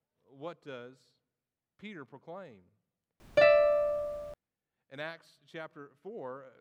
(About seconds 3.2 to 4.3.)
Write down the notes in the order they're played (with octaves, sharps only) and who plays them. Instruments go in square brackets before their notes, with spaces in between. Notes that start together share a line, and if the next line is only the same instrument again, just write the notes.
[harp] D5 E5